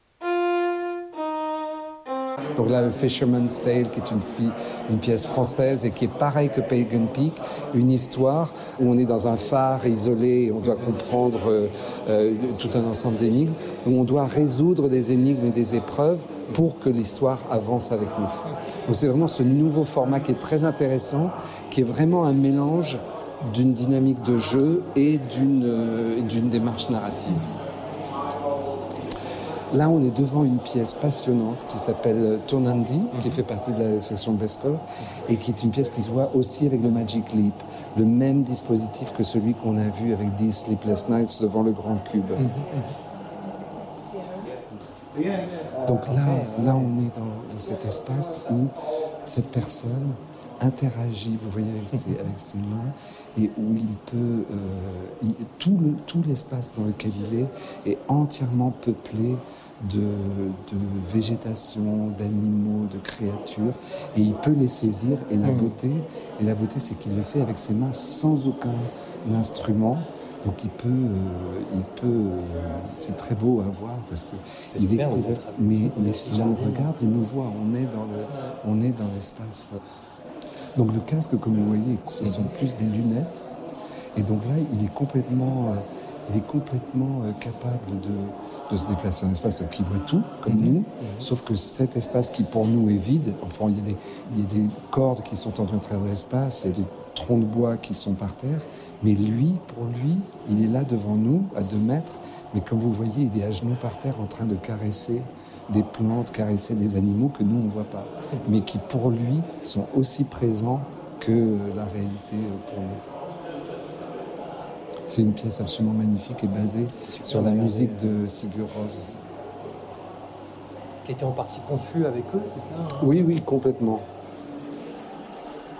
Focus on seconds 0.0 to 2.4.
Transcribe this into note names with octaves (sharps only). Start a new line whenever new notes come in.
F4
D#4
C4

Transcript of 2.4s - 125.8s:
Donc là, Fisherman's Tale, qui est une, fille, une pièce française et qui est pareil que Pagan Peak, une histoire où on est dans un phare isolé et on doit comprendre euh, euh, tout un ensemble d'énigmes où on doit résoudre des énigmes et des épreuves pour que l'histoire avance avec nous. Donc c'est vraiment ce nouveau format qui est très intéressant, qui est vraiment un mélange d'une dynamique de jeu et d'une euh, démarche narrative. Là, on est devant une pièce passionnante qui s'appelle Tonandi, qui mhm. fait partie de la section Best of, et qui est une pièce qui se voit aussi avec le Magic Leap, le même dispositif que celui qu'on a vu avec These Sleepless Nights devant le grand cube. Mhm, mhm. Donc là, là on est dans, cet espace où cette personne interagit, vous voyez, avec ses, mains, et où il peut... Euh, tout, le, tout l'espace dans lequel il est est entièrement peuplé de, végétation, d'animaux, de créatures, et il peut les saisir. Et la beauté, et la beauté, c'est qu'il le fait avec ses mains sans aucun instrument. Donc il peut, euh, il peut, euh, c'est très beau à voir parce que il est mais, mais si on regarde, il nous voit, on est dans le, on est dans l'espace. Donc le casque, comme vous voyez, ce sont plus des lunettes, et donc là, il est complètement, euh, il est complètement capable de, de se déplacer dans l'espace parce qu'il voit tout, comme mhm. nous, mhm. sauf que cet espace qui pour nous est vide, enfin il y a des, il y a des cordes qui sont en train de l'espace, il y a des troncs de bois qui sont par terre, mais lui, pour lui, il est là devant nous, à deux mètres, mais comme vous voyez, il est à genoux par terre en train de caresser des plantes, caresser des animaux que nous, on ne voit pas, mais qui pour lui sont aussi présents que la réalité pour nous. C'est une pièce absolument magnifique et basée sur la musique de Sigur Rós. Qui était en partie conçue avec eux, c'est ça hein? Oui, oui, complètement.